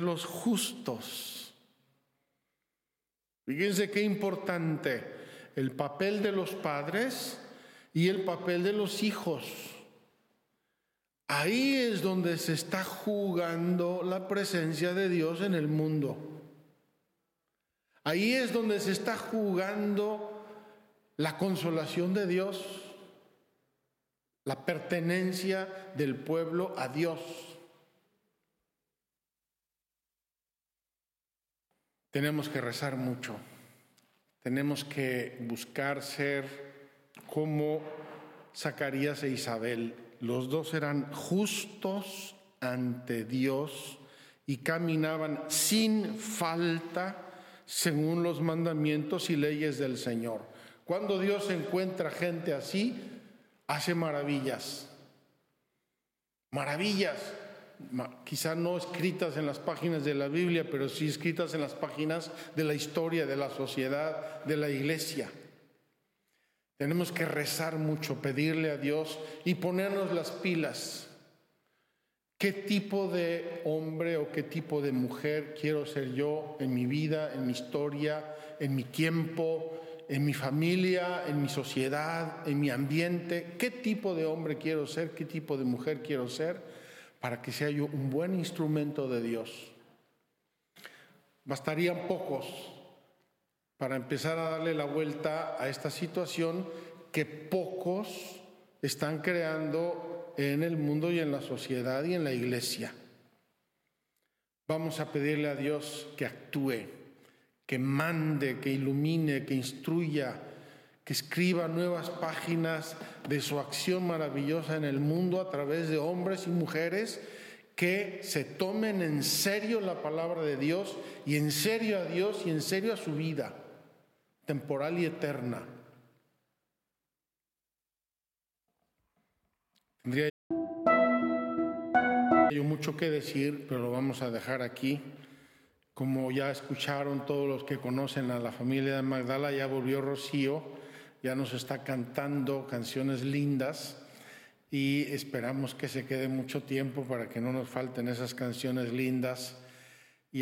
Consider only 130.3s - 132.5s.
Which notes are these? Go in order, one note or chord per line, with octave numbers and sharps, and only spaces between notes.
E4
B3 E5
E4
E4
B3 F#5
E4 E5